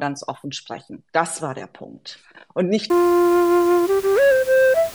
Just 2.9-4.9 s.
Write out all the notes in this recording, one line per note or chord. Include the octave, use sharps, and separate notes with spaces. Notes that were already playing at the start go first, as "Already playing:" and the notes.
Already playing: F4
G4
G4
C#5
C5
C5
E5